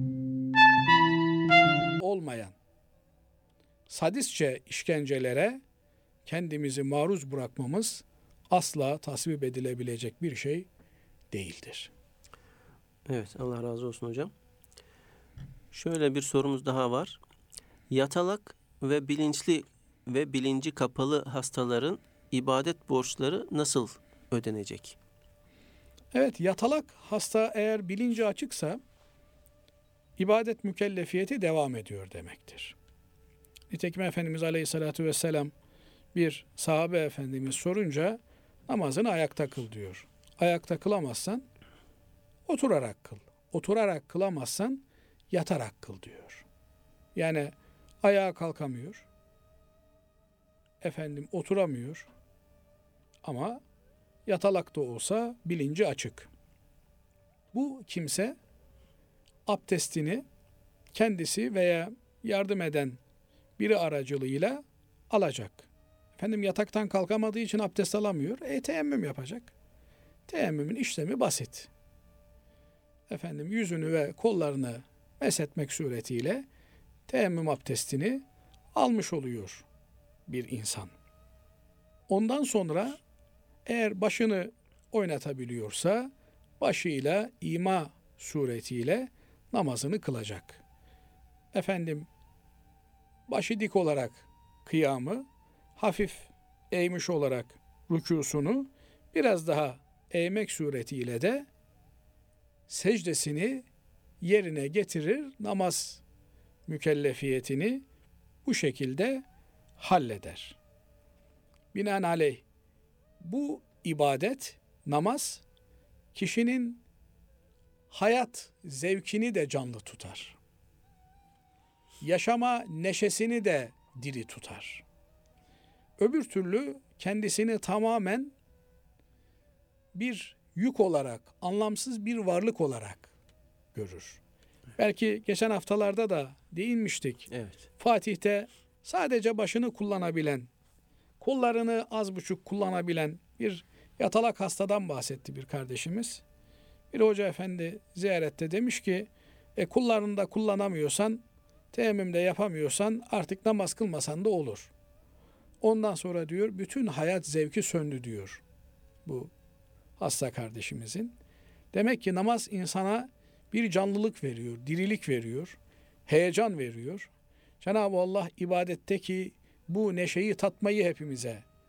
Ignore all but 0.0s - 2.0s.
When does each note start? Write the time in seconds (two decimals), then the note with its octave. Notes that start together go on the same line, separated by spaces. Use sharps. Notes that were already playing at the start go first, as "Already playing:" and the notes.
Already playing: C3
0.56 A5
0.88 E3 B5
1.50 E3 F5
1.66 D3
1.82 E3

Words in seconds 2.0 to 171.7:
olmayan sadistçe işkencelere kendimizi maruz bırakmamız asla tasvip edilebilecek bir şey değildir. Evet Allah razı olsun hocam. Şöyle bir sorumuz daha var. Yatalak ve bilinçli ve bilinci kapalı hastaların ibadet borçları nasıl ödenecek? Evet yatalak hasta eğer bilinci açıksa ibadet mükellefiyeti devam ediyor demektir. Nitekim Efendimiz Aleyhisselatü Vesselam bir sahabe efendimiz sorunca namazını ayakta kıl diyor. Ayakta kılamazsan oturarak kıl. Oturarak kılamazsan yatarak kıl diyor. Yani ayağa kalkamıyor. Efendim oturamıyor. Ama yatalak da olsa bilinci açık. Bu kimse abdestini kendisi veya yardım eden biri aracılığıyla alacak. Efendim yataktan kalkamadığı için abdest alamıyor. E teyemmüm yapacak. Teyemmümün işlemi basit. Efendim yüzünü ve kollarını meshetmek suretiyle teyemmüm abdestini almış oluyor bir insan. Ondan sonra eğer başını oynatabiliyorsa başıyla ima suretiyle namazını kılacak. Efendim başı dik olarak kıyamı, hafif eğmiş olarak rükusunu biraz daha eğmek suretiyle de secdesini yerine getirir, namaz mükellefiyetini bu şekilde halleder. Binaenaleyh bu ibadet, namaz kişinin hayat zevkini de canlı tutar. Yaşama neşesini de diri tutar. Öbür türlü kendisini tamamen bir yük olarak, anlamsız bir varlık olarak görür. Belki geçen haftalarda da değinmiştik. Evet. Fatih'te sadece başını kullanabilen kollarını az buçuk kullanabilen bir yatalak hastadan bahsetti bir kardeşimiz. Bir hoca efendi ziyarette demiş ki e, kullarını da kullanamıyorsan teyemmümde yapamıyorsan artık namaz kılmasan da olur. Ondan sonra diyor bütün hayat zevki söndü diyor bu hasta kardeşimizin. Demek ki namaz insana bir canlılık veriyor, dirilik veriyor, heyecan veriyor. Cenab-ı Allah ibadetteki bu neşeyi tatmayı hepimize